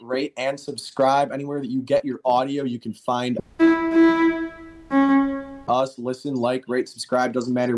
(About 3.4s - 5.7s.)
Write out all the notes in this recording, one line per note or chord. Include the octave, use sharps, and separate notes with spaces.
E4
E4
C#4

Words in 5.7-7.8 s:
us, listen, like, rate, subscribe. Doesn't matter